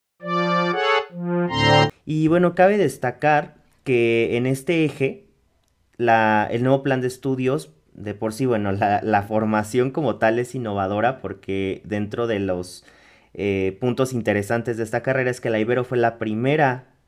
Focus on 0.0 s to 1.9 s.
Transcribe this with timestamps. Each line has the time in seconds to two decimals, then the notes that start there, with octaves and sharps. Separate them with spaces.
0.22 F3 D5
0.72 G#4 A4 C#5 F#5
1.12 F3
1.49 D2 A2 D3 C4 A#5 C6